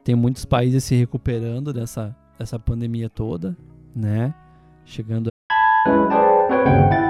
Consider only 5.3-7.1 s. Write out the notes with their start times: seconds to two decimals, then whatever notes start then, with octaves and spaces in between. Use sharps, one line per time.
5.50 A5 B5 G#6
5.85 F#3 G#3 C#4 E4 B4
6.10 G#4 B4 C5 D5 G5 A5
6.49 C4 F#4 B4 C#5 G5
6.65 G1 D#2 C#3 C5 F#5 G5
6.91 E4 F#5 G5 A6